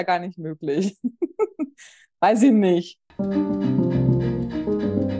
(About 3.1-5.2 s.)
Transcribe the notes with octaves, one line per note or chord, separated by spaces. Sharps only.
G3
D4
G3
C3
F3
C2
F3
A#3
A#3
D#4
G#3
G2
C4